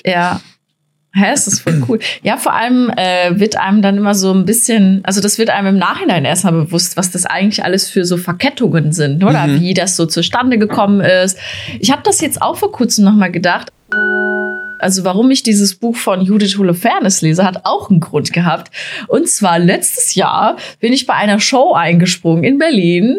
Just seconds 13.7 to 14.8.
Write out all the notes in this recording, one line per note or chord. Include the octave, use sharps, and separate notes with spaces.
G#3 F#4 F#6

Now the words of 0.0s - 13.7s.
Ja, Hä, ist voll cool. Ja, vor allem äh, wird einem dann immer so ein bisschen, also das wird einem im Nachhinein erstmal bewusst, was das eigentlich alles für so Verkettungen sind, oder mhm. wie das so zustande gekommen ist. Ich habe das jetzt auch vor kurzem nochmal gedacht.